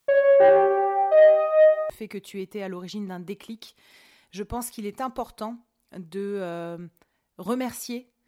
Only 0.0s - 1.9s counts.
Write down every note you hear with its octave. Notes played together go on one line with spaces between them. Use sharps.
C#5
G4
D#5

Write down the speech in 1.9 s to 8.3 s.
fait que tu étais à l'origine d'un déclic. Je pense qu'il est important de euh, remercier